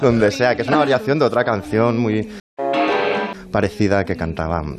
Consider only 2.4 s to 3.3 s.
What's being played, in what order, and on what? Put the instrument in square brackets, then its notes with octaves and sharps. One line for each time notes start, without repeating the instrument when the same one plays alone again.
[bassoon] C#3 [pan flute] F4
[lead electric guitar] C#2 A3 [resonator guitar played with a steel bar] D#4 A4 A#4 [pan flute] F5
[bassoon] G2 [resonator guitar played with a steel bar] G#3 B3 G4 [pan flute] G#4
[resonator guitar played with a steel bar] B2 G3 D5 [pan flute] G#3